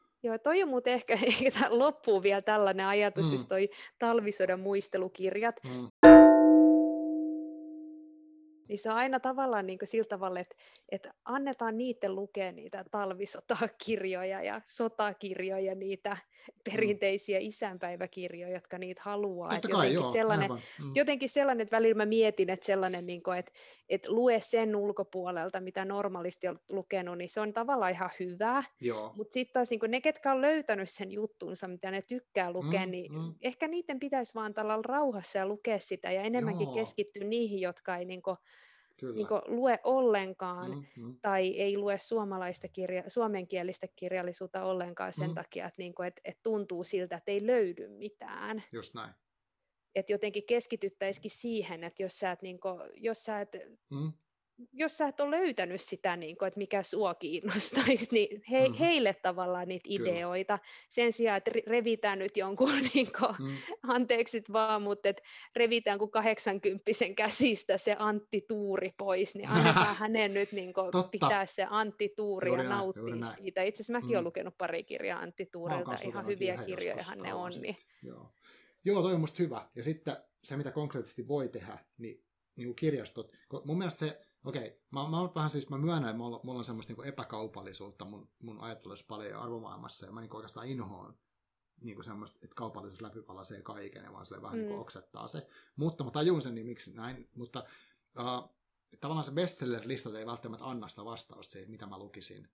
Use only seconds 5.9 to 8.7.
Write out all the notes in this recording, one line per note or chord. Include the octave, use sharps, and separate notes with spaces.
D#4 F#4 B4 C5 E5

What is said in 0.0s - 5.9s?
Joo, toi on muuten ehkä, ehkä loppuu vielä tällainen ajatus, mm. siis toi talvisodan muistelukirjat, mm.